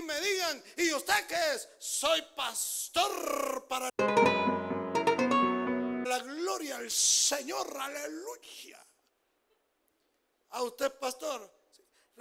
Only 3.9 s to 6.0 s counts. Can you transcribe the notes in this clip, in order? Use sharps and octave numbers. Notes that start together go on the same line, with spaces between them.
G#3 C5
B4
A#4
F#2 B4
F#2
F#2
E4 A#4
A#4
B3 C5
C#5
F#3
B3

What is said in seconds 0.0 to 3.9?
me digan, ¿y usted qué es? Soy pastor para